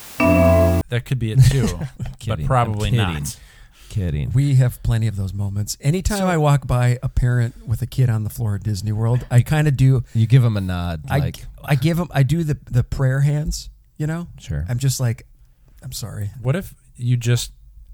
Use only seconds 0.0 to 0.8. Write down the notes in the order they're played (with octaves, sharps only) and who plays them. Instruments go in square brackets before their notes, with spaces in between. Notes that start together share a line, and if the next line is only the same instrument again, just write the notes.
[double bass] F2 [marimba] B3 D4 [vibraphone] E5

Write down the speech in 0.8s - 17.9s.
That could be it too, but probably I'm not. kidding. Kidding. We have plenty of those moments. Anytime So- I walk by a parent with a kid on the floor at Disney World, I kind of do. You give them a nod, I like I give them. I do the the prayer hands. You know. sure. I'm just like, I'm sorry. What if you just